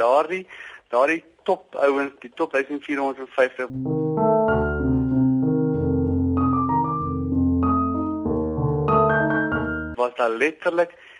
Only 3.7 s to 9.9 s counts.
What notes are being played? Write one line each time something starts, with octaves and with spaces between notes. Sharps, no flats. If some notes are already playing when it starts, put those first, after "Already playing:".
Already playing: C3
D#3
A3
D2 F6
C3
C3
D#3
F1
F2
C3 D#6
D6
D#3 A#5
D6
F1
F2
A3 D#6
D#4
D#2
D3
A3 D#6
G6
D#4
G6
D#2 F6